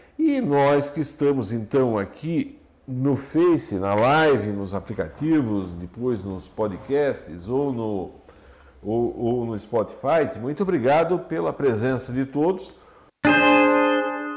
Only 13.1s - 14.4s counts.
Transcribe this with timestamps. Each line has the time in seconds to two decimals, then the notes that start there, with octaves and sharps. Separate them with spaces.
13.25 D4 G#4 C5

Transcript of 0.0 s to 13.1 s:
E nós que estamos então aqui no Face, na live, nos aplicativos, depois nos podcasts ou no, ou, ou no Spotify, muito obrigado pela presença de todos.